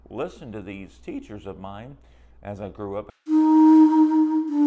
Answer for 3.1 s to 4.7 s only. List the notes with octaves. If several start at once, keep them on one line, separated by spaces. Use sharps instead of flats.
D#4
D4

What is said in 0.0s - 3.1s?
listen to these teachers of mine. As I grew up,